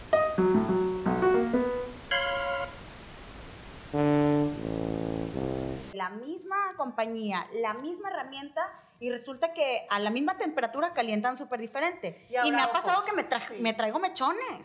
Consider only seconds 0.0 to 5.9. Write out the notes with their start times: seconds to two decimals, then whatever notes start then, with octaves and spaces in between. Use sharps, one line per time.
0.13 D#5
0.38 F#3
0.54 A2
0.69 F#3
1.06 B1
1.22 F#4
1.34 A#3
1.53 B3
2.11 C#5 F5 B5 C6 F6
3.94 D3
4.54 A1
5.34 C2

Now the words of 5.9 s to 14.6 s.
la misma compañía, la misma herramienta, y resulta que a la misma temperatura calientan súper diferente. Y Y, me ha ojo, pasado que me, tra- sí. me traigo mechones.